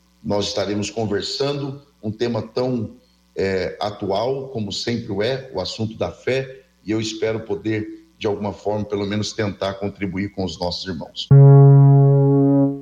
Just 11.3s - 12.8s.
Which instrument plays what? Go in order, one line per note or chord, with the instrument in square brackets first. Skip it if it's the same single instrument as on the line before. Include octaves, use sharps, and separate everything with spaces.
[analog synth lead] C#3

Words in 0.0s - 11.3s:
nós estaremos conversando, um tema tão é, atual como sempre o é, o assunto da fé, e eu espero poder, de alguma forma, pelo menos tentar contribuir com os nossos irmãos.